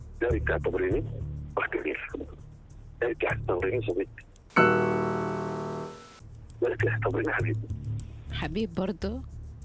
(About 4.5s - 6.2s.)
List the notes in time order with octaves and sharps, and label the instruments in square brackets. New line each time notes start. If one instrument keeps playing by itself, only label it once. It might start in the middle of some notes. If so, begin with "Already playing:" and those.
[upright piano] D#1 F#4 E6 F#6 C#7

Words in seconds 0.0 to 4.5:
داري تعتبريني أخ كبير. داري تعتبريني صديق.